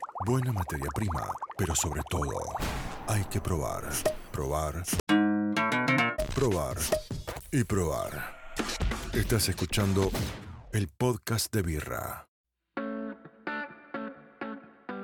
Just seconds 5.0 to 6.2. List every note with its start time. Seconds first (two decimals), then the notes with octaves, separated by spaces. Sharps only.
5.09 G#2
5.56 A2
5.72 B2
5.88 C3
5.98 A#2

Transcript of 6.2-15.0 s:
probar y probar. Estás escuchando el podcast de Birra.